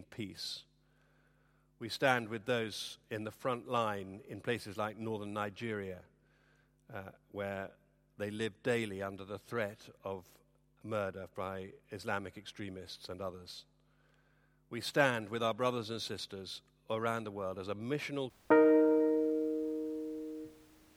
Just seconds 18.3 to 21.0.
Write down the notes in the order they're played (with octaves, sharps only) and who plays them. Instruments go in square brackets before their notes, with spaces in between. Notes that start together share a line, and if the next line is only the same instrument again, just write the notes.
[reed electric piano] D#4 A#4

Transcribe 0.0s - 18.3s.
peace. We stand with those in the front line in places like northern Nigeria, uh, where they live daily under the threat of murder by Islamic extremists and others. We stand with our brothers and sisters around the world as a missional